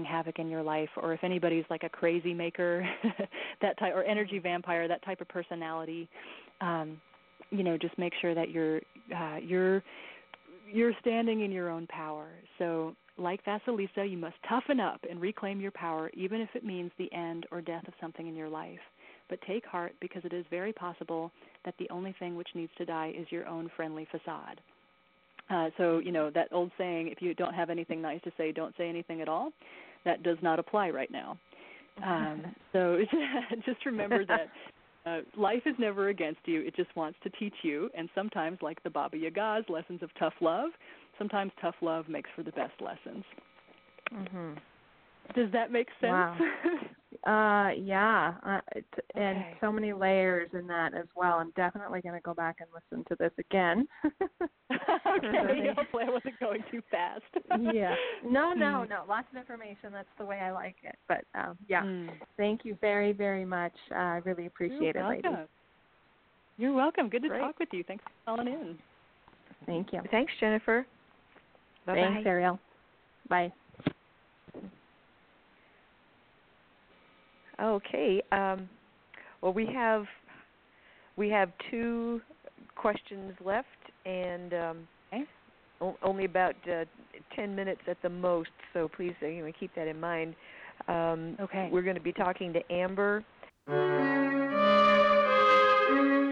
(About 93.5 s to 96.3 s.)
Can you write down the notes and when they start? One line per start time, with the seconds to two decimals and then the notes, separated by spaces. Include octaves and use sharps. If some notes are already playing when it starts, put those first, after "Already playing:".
93.68 D3 F#4
93.97 C#4
94.52 G#3 D5
95.25 G#4 C5
95.88 C#4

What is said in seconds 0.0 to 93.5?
havoc in your life, or if anybody's like a crazy maker, that type, or energy vampire, that type of personality. Um, you know, just make sure that you're uh, you're you're standing in your own power. So, like Vasilisa, you must toughen up and reclaim your power, even if it means the end or death of something in your life. But take heart because it is very possible that the only thing which needs to die is your own friendly facade. Uh, so you know that old saying, if you don't have anything nice to say, don't say anything at all. That does not apply right now. Um, so just remember that uh, life is never against you; it just wants to teach you. And sometimes, like the Baba Yaga's lessons of tough love, sometimes tough love makes for the best lessons. Mm-hmm. Does that make sense? Wow. uh yeah, uh, t- and so many layers in that as well. I'm definitely going to go back and listen to this again. okay, hopefully I wasn't going too fast. yeah. No, no, Mm. no. Lots of information. That's the way I like it. But um yeah. Mm. Thank you very, very much. Uh, I really appreciate You're it, ladies. You're welcome. Good to Great. talk with you. Thanks for calling in. Thank you. Thanks, Jennifer. Bye Thanks, Ariel. Bye. Okay. Um, well, we have we have two questions left, and um, Okay. o- only about uh, ten minutes at the most. So please, uh, you know, keep that in mind. Um, Okay. We're going to be talking to Amber,